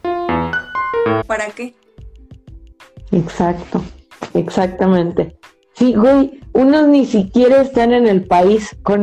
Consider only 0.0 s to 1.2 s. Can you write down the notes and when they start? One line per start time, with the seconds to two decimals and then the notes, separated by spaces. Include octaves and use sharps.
0.04 F4
0.29 E2
0.53 F#6
0.75 C6
0.94 A#4
1.06 A2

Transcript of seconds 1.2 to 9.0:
para qué? Exacto, exactamente. Sí, güey, unos ni siquiera están en el país, con